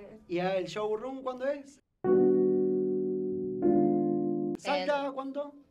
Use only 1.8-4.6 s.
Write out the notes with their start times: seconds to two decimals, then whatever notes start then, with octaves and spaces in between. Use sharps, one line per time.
2.04 D#3 G3 B3 D4 F#4
3.62 D#3 G#3 B3 D4 F4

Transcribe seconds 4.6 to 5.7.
¿Salta El- cuánto?